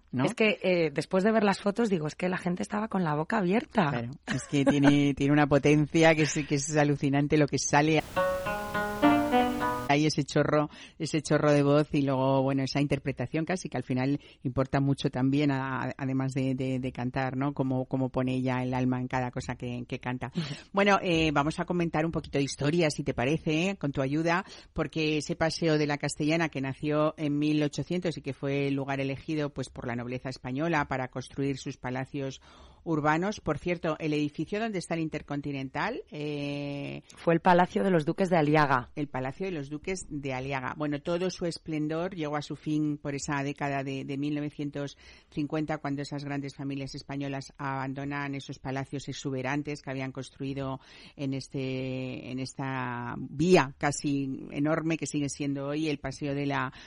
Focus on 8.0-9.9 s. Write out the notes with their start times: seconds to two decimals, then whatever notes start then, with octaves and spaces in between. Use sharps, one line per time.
8.16 F#3
8.46 G#3
8.74 G#3
9.02 A#2 A#3 D4
9.32 B3
9.60 B2 B3